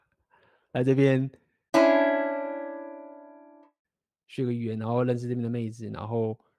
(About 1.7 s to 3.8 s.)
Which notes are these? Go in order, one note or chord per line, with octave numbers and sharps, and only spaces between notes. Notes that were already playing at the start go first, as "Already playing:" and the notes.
C#4 D4 E4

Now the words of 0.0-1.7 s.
来这边